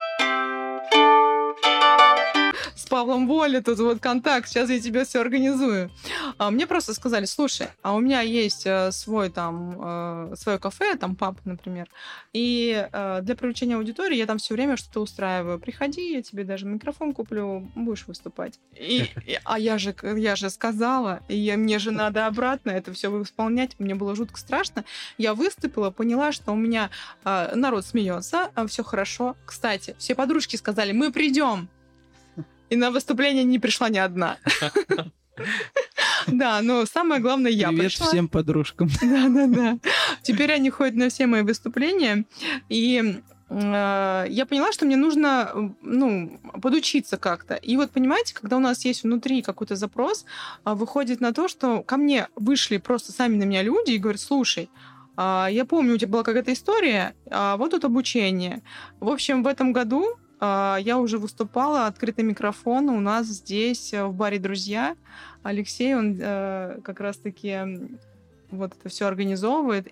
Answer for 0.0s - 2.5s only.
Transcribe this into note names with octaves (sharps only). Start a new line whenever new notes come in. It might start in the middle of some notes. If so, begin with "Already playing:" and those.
Already playing: E5 G5
C4 G4
D4 A4
B3 D4 A4 D5 F#5
D5 F#5
D5 F#5
E5 G5
D4 G4 G5 B5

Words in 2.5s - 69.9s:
с Павлом Воли тут вот контакт, сейчас я тебе все организую. А мне просто сказали, слушай, а у меня есть э, свой там, э, свое кафе, там паб, например, и э, для привлечения аудитории я там все время что-то устраиваю. Приходи, я тебе даже микрофон куплю, будешь выступать. И, и- а я же, я же сказала, и я- мне же надо обратно это все исполнять. Мне было жутко страшно. Я выступила, поняла, что у меня э, народ смеется, все хорошо. Кстати, все подружки сказали, мы придем. И на выступление не пришла ни одна. Да, но самое главное, я Привет пришла. всем подружкам. Да, да, да. Теперь они ходят на все мои выступления. И э, я поняла, что мне нужно э, ну, подучиться как-то. И вот понимаете, когда у нас есть внутри какой-то запрос, а, выходит на то, что ко мне вышли просто сами на меня люди и говорят, слушай, а, я помню, у тебя была какая-то история, а вот тут обучение. В общем, в этом году а, я уже выступала, открытый микрофон у нас здесь, э, в баре «Друзья». Алексей, он э, как раз-таки вот это все организовывает.